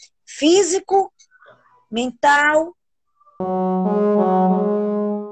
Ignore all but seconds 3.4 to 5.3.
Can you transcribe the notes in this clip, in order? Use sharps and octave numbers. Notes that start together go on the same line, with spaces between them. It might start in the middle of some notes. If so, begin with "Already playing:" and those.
Already playing: F#3
G#3
F#3
G#3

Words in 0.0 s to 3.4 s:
físico, mental